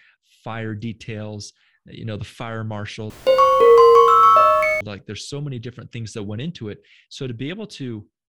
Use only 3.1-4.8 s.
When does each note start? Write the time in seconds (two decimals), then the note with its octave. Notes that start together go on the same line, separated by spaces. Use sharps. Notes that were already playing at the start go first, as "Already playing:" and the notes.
3.27 C5
3.38 C#6
3.60 A#4
3.78 C6
3.95 C#6
4.08 E6
4.23 C#6
4.36 D#5
4.62 C#7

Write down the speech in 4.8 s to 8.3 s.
Like there's so many different things that went into it. So to be able to